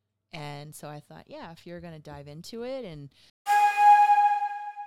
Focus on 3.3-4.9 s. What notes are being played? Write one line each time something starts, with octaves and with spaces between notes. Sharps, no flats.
G#5